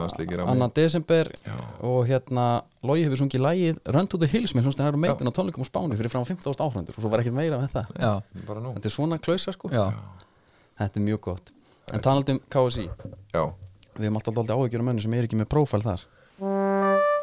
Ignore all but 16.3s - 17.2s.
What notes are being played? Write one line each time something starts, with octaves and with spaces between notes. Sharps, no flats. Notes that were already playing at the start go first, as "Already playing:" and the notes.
G3
D5